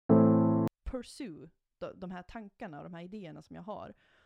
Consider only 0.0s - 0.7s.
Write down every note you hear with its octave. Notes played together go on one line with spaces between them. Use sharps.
A2 E3 A3 C4